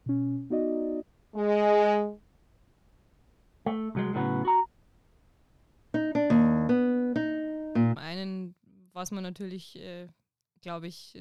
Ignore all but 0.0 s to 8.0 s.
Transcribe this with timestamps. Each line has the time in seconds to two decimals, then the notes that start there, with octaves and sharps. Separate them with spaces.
0.06 B2 C#4
0.50 B3 D#4 F#4 D5 D#5
1.35 G#3
3.66 A3
3.95 C2 F#3 G#3
4.14 A2 C#3 F#3 A#3 B3 C#4
4.45 F#4 A#5
5.94 D#4
6.15 D4
6.30 D#2
6.69 B3
7.16 D#4
7.75 A#2